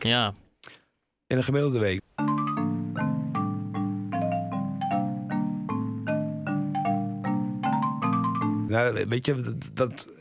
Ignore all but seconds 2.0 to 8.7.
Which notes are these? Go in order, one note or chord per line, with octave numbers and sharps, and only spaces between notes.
D3 A3 D4
C6
D6
D#6
A2 F3 A#3 D4
C3 D#3 A3 C4
A2 G3 D4 D6
A2 G3 D4
A2 F3 C4 F5
D#5
F5
D3 G3 C4
G5
C3 G3 A#3 D4 F5
D#3 G3 A#3 D4
A2 A3 C4
D#3 A3 D4 D#5
D3 G3 D4
G5
A#2 G3 D4 F5
C3 G3 A#3 D4
D3 A3 C4 G5
A#5
C6
A#2 F3 A3 C4 D#6
D6
C6
D6
A2 A3 D4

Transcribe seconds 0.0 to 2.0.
Ja, In een gemiddelde week.